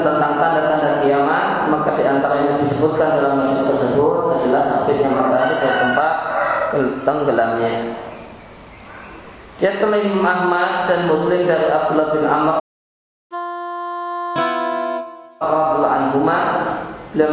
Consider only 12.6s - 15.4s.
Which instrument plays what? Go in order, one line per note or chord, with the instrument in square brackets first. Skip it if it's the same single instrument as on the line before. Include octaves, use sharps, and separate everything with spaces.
[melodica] F4
[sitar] B3 E4